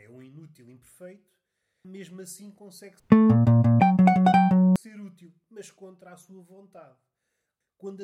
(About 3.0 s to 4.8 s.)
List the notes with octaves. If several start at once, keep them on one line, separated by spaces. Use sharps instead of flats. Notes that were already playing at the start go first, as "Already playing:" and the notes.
A3
A#2
A#2
A#2
F#3 G5
F#3
F#5
F#3
F#5
F#3 G5
F#3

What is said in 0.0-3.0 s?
é um inútil imperfeito, mesmo assim consegue